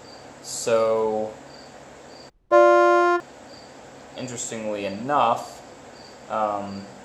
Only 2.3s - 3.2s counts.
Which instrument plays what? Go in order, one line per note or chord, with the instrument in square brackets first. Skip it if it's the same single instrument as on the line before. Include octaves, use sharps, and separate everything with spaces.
[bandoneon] F4 [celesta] D5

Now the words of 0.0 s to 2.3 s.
So,